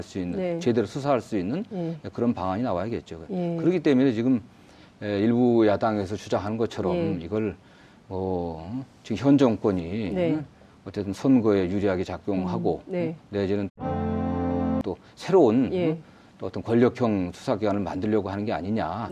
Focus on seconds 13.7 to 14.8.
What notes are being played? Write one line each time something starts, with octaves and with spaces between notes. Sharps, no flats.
F2 D3 A3 C4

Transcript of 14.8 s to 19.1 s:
또 새로운 예. 또 어떤 권력형 수사기관을 만들려고 하는 게 아니냐